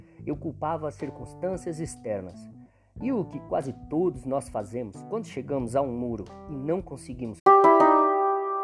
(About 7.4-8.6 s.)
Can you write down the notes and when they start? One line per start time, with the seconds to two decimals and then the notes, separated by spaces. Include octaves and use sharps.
7.46 G4
7.64 E4
7.80 D#4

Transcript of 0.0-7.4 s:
Eu culpava as circunstâncias externas. E o que quase todos nós fazemos quando chegamos a um muro e não conseguimos